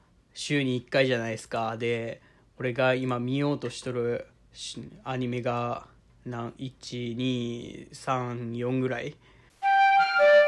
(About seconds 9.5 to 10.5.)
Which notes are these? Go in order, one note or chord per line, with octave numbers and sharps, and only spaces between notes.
G5
F6
D5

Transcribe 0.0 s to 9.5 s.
週に1回じゃないですか。で俺が今見ようとしとるアニメが 1234ぐらい。